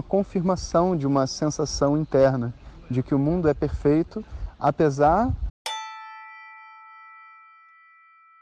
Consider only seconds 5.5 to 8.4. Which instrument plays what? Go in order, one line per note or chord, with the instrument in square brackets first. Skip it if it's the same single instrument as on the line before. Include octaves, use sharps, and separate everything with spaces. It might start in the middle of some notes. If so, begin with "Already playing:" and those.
[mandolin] A5 [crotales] E6 B6 D7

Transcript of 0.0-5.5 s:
confirmação de uma sensação interna de que o mundo é perfeito, apesar